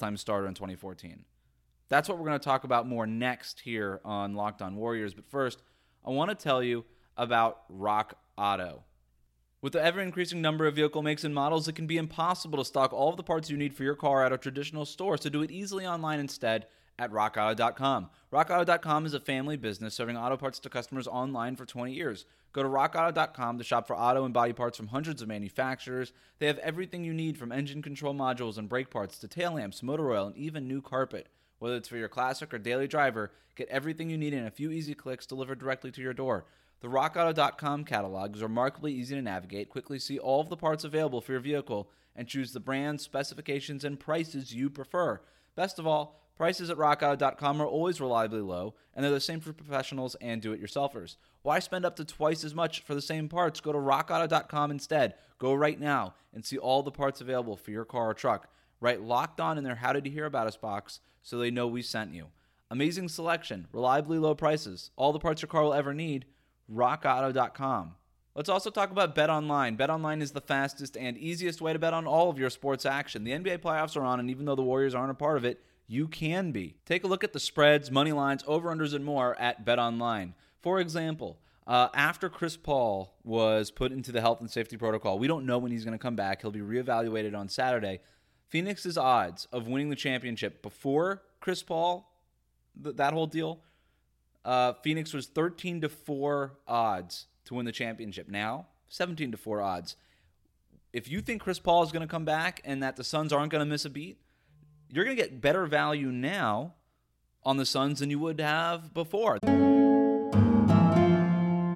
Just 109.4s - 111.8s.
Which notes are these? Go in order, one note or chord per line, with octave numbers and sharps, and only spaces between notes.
A3 C#4
D#2 G#2
F2 E3 E5
F3 F4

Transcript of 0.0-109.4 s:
time starter in 2014. That's what we're going to talk about more next here on Locked On Warriors. But first, I want to tell you about Rock Auto. With the ever increasing number of vehicle makes and models, it can be impossible to stock all of the parts you need for your car at a traditional store. So do it easily online instead at rockauto.com. Rockauto.com is a family business serving auto parts to customers online for 20 years. Go to rockauto.com to shop for auto and body parts from hundreds of manufacturers. They have everything you need from engine control modules and brake parts to tail lamps, motor oil, and even new carpet. Whether it's for your classic or daily driver, get everything you need in a few easy clicks delivered directly to your door. The rockauto.com catalog is remarkably easy to navigate. Quickly see all of the parts available for your vehicle and choose the brands, specifications, and prices you prefer. Best of all, prices at rockauto.com are always reliably low, and they're the same for professionals and do it yourselfers. Why spend up to twice as much for the same parts? Go to rockauto.com instead. Go right now and see all the parts available for your car or truck. Write locked on in their How Did You Hear About Us box so they know we sent you. Amazing selection, reliably low prices, all the parts your car will ever need. RockAuto.com. Let's also talk about Bet Online. Bet Online is the fastest and easiest way to bet on all of your sports action. The NBA playoffs are on, and even though the Warriors aren't a part of it, you can be. Take a look at the spreads, money lines, over-unders, and more at Bet Online. For example, uh, after Chris Paul was put into the health and safety protocol, we don't know when he's going to come back. He'll be reevaluated on Saturday. Phoenix's odds of winning the championship before Chris Paul, th- that whole deal, uh, Phoenix was 13 to 4 odds to win the championship. Now, 17 to 4 odds. If you think Chris Paul is going to come back and that the Suns aren't going to miss a beat, you're going to get better value now on the Suns than you would have before.